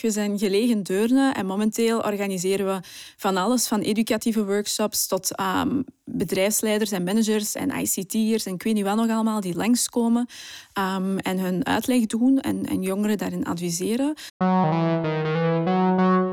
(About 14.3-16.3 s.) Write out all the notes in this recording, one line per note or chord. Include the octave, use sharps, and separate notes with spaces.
F#3
D#3
E3
D#3
D#3
E3
F#3
F#3